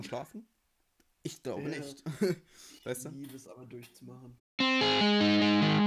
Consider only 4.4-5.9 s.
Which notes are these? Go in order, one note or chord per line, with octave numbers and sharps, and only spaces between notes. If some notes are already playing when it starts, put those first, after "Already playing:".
C4
G#4
G#3
D#4
G#3
D#3